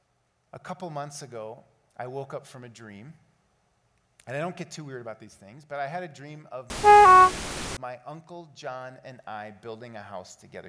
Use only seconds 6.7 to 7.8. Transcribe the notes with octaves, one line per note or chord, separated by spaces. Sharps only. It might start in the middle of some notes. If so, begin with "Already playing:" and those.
G#4
F#4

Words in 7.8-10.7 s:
my uncle John and I building a house together.